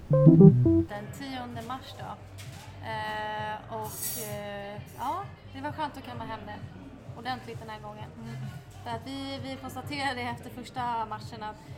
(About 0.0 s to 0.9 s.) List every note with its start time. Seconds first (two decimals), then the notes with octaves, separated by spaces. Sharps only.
0.11 D3 C5
0.26 D#3 E3 C4 D#4 E4
0.38 D#3 E3 G3 G4
0.51 B2
0.65 F#2 E4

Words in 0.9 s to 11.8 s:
den 10 mars då. Eh, och eh, ja, det var skönt att komma hem det ordentligt den här gången. För att vi, vi konstaterade efter första matchen att